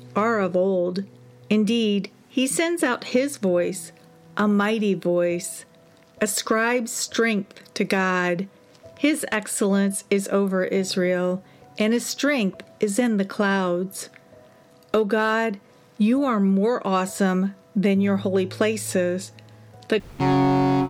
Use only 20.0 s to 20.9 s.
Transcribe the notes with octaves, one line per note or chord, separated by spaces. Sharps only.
C#3 F#3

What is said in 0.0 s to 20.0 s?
are of old. Indeed, he sends out his voice, a mighty voice. Ascribe strength to God. His excellence is over Israel, and his strength is in the clouds. O God, you are more awesome than your holy places. The